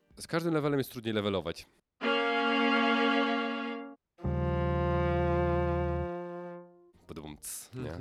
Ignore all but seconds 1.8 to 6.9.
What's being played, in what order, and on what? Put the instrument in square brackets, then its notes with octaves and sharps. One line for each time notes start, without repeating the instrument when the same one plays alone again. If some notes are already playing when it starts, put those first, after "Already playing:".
[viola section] A#3 C#4 F5
[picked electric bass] D#2 C#3 G3 [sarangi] F3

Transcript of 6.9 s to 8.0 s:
Podobum, nie?